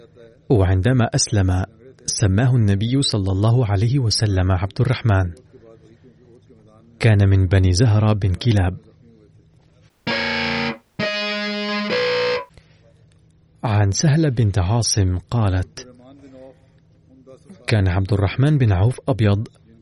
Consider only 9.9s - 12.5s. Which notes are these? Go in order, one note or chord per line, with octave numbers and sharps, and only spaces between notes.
A#3 C#5
G#3 D#5
B4 C#5